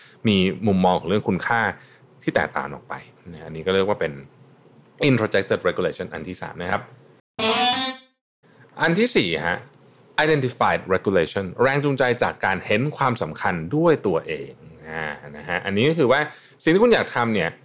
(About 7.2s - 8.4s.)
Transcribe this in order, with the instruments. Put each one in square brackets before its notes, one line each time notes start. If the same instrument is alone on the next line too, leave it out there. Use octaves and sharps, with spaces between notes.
[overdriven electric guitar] A3
A#3
B3
C4